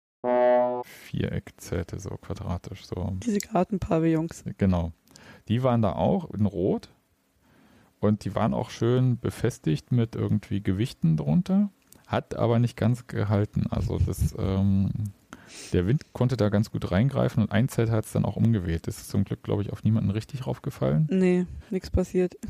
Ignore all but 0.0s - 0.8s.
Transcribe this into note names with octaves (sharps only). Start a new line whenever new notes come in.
B2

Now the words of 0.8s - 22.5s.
Viereckzelte, so quadratisch, so. Diese Gartenpavillons. Genau. Die waren da auch in Rot und die waren auch schön befestigt mit irgendwie Gewichten drunter, hat aber nicht ganz gehalten. Also das, ähm, der Wind konnte da ganz gut reingreifen und ein Zelt hat es dann auch umgeweht. Das ist zum Glück, glaube ich, auf niemanden richtig raufgefallen. Nee, nichts passiert.